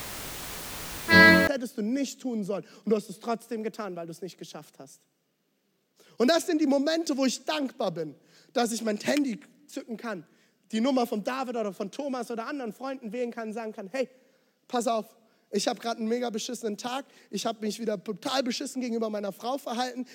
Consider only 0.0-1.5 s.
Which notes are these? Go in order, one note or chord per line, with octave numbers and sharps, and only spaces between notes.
F#2 A3 E4